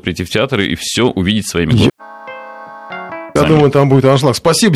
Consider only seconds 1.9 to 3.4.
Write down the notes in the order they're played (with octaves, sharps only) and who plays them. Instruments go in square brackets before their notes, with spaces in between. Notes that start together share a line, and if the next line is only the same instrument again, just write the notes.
[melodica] A3 C#4 D#4
[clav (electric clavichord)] C5
F#3 F5
E4